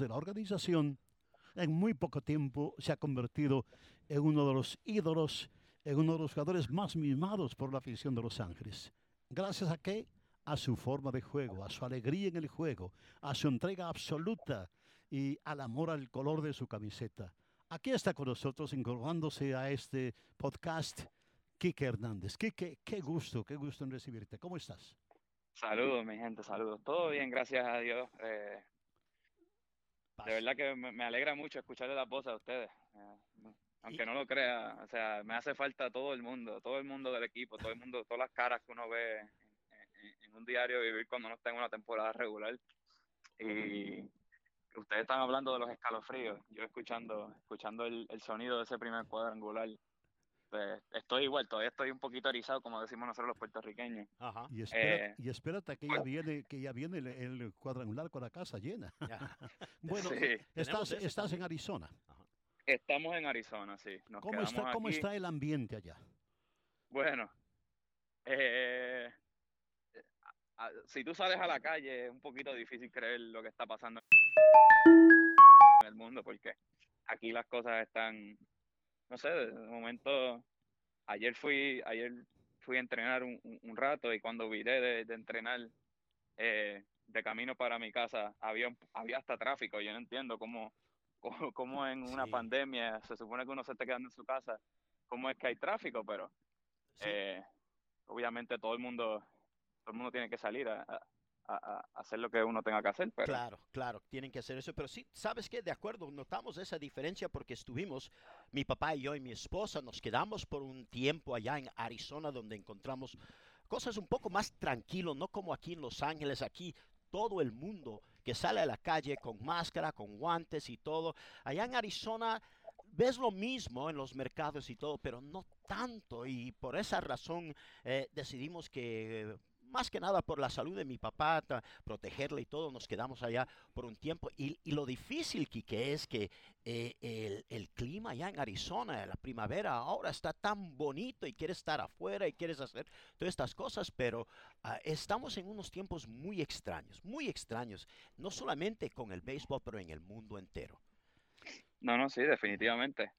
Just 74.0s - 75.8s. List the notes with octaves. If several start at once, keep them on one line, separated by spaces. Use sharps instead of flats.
E7
D#5
A5
A6
E4
G#6
C#6
G#5